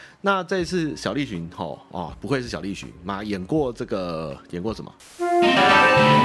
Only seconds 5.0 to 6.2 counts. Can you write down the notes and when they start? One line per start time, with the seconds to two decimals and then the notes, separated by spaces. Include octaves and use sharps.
5.19 F4
5.43 C4 D#4 D#5
5.57 G3 G#4 D5 F#5
5.69 D#4 G4 A4 A5 B5
5.81 C5
5.97 D3 A3 B5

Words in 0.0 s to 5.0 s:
那这次小栗旬吼哦，不愧是小栗旬，妈演过这个演过什么？